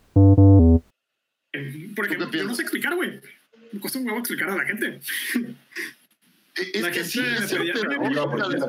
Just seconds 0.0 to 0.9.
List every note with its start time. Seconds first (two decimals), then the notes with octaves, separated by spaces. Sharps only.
0.16 G2
0.37 G2
0.59 E2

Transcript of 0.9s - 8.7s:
Eh, Porque ¿Tú qué yo no sé explicar, güey. Me cuesta un huevo explicar a la gente. Es La que gente sí, es que, que